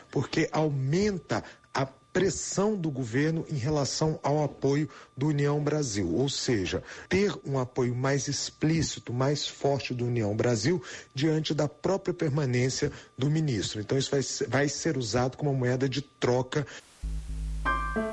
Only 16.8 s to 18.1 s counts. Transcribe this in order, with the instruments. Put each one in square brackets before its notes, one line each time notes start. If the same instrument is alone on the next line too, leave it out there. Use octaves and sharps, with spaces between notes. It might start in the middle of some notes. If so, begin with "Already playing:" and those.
[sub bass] G#1
G#1
[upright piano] C6 D6 G6
A3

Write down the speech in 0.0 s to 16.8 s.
porque aumenta pressão do governo em relação ao apoio do União Brasil, ou seja, ter um apoio mais explícito, mais forte do União Brasil diante da própria permanência do ministro. Então isso vai, vai ser usado como moeda de troca